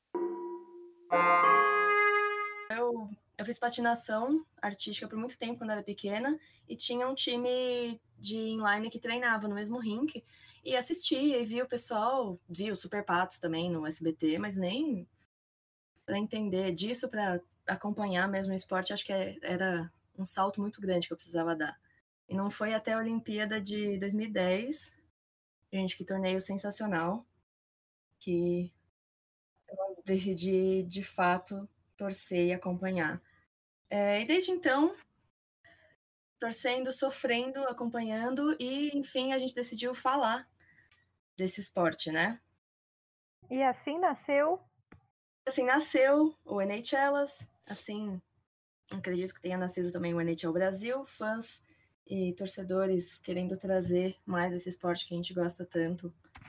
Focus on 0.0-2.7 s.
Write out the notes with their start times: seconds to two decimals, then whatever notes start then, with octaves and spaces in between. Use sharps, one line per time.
0.15 F4
1.12 F3 D#4 C5 F5
1.43 G#4 C#6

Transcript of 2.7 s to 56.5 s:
eu, eu fiz patinação artística por muito tempo quando era pequena e tinha um time de inline que treinava no mesmo rink e assistia e via o pessoal, via os Super Patos também no SBT, mas nem para entender disso, para acompanhar mesmo o esporte, acho que é, era um salto muito grande que eu precisava dar. E não foi até a Olimpíada de 2010, gente, que torneio sensacional, que eu decidi de fato torcer e acompanhar. É, e desde então, torcendo, sofrendo, acompanhando e, enfim, a gente decidiu falar desse esporte, né? E assim nasceu. Assim nasceu o NHLas, assim acredito que tenha nascido também o NHL Brasil, fãs e torcedores querendo trazer mais esse esporte que a gente gosta tanto